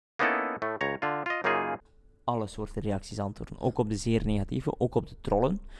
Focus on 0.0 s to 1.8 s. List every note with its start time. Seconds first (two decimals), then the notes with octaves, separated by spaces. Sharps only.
0.19 A#3 B3 C#4 D#4 E4 A4
0.62 A2 A3
0.81 C#2 C#5 A#5
1.02 D3 F4
1.26 F4 D#5
1.44 F#2 C#3 A#3 D#4 F4 G#4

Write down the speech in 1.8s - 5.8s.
alle soorten reacties antwoorden. Ook op de zeer negatieve, ook op de trollen.